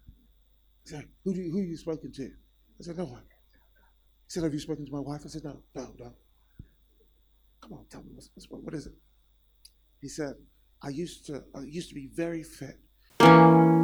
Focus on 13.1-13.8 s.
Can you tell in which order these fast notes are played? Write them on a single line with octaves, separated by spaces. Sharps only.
A#3 E3 C#4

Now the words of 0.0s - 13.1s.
He said, who, do you, who you spoken to? I said, No one. He said, Have you spoken to my wife? I said, No, no, no. Come on, tell me, what's, what is it? He said, I used to I used to be very fit